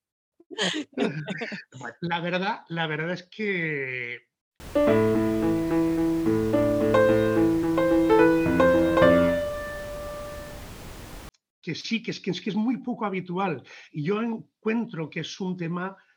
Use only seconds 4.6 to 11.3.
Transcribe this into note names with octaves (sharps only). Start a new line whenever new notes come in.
D4
A2 E4
A2
E3
E3
E3
A2
A2 D4
A2
C5
A2
E3
E3
C5
E3
A4
E3 B4
F2
C5
E3
C5
F2 D5